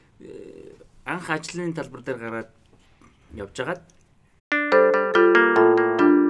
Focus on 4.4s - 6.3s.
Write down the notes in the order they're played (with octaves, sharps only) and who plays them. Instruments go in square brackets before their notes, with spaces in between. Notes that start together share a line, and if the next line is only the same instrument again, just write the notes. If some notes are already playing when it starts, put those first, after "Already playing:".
[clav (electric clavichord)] D4
[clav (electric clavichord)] G3 [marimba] A4 C5
[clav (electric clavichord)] G3
[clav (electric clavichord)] G3 [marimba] F4 A4
[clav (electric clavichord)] A#3
[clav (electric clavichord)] A2 [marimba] F4 A4
[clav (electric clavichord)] A#3
[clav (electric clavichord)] G3 [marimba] D4 F4